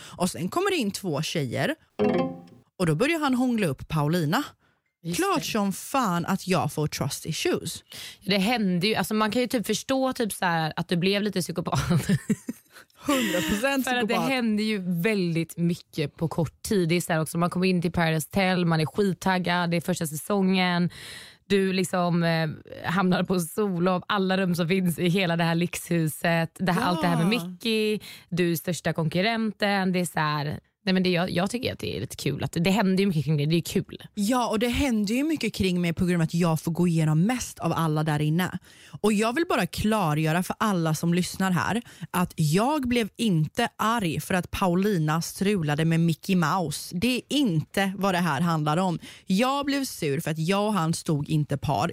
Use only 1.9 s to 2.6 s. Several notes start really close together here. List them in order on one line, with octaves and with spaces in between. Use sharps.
G#2 B3 E3 F3 C4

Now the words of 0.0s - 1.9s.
Och sen kommer det in två tjejer